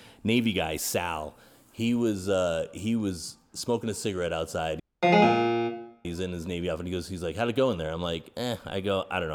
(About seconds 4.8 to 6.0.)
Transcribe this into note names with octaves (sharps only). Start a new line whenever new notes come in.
F3
G#3
A#2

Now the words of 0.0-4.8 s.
Navy guy, Sal. He was uh, he was smoking a cigarette outside.